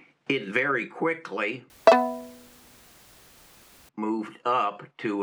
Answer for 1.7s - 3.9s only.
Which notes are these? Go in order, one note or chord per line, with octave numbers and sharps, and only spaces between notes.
B3 E5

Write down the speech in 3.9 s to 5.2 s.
moved up to